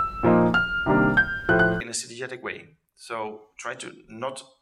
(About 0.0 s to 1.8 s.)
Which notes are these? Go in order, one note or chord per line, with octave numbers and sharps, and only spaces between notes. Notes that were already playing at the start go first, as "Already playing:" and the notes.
Already playing: E6
A#2 F3 A#3 D#4
F6
C3 D#3 G3 A#3 D4
G6
A2 F3 A3 F#6
F#6